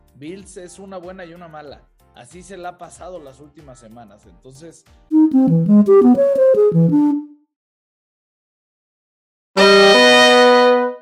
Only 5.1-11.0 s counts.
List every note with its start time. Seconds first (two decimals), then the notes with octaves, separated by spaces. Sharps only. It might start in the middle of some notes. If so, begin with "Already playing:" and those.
5.11 D#4
5.33 C4
5.49 E3
5.67 G#3
5.87 G4
6.03 B3
6.16 C#5
6.37 C5
6.56 G#4
6.73 E3
6.91 D4
9.57 G3 D#5
9.94 B3 B4